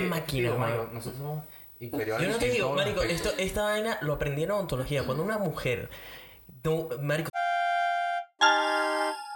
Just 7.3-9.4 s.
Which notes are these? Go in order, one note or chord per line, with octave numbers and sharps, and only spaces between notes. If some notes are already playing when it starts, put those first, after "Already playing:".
F5 G5
D#4 G4 G#5 A5 C6 F6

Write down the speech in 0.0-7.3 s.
máquinas, nosotros somos inferiores. Yo no te digo, marico, esto, esta vaina lo aprendí en odontología. Cuando una mujer, no, marico,